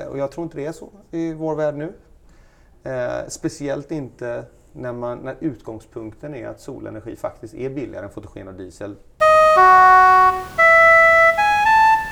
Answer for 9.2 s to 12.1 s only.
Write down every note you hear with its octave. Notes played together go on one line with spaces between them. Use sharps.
D#5
F#4
E5
G#5
A5